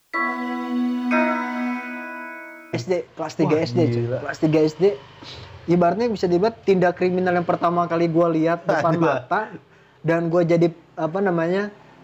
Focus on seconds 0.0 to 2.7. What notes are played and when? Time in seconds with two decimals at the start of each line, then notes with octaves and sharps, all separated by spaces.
0.14 B3 E4 C#5 F#5 B6
1.11 D#4 E4 A#5 F#6 C#7 D#7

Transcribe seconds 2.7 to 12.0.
SD, kelas 3 Wah, SD, cuy. kelas 3 SD. Ibaratnya bisa dibuat tindak kriminal yang pertama kali gua lihat depan mata dan gua jadi apa namanya